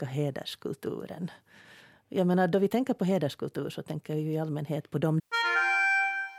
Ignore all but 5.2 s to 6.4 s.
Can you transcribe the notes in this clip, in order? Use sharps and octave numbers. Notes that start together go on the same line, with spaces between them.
A#4
F4
G5